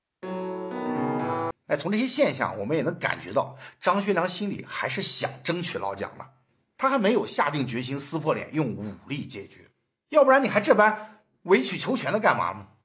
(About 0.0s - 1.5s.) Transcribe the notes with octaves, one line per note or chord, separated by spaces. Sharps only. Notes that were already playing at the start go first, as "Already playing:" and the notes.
A2 F#3
D#3 B3
B2
C#3
A2 E3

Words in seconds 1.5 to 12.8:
哎，从这些现象我们也能感觉到，张学良心里还是想争取老蒋的，他还没有下定决心撕破脸用武力解决，要不然你还这般委曲求全的干嘛呢？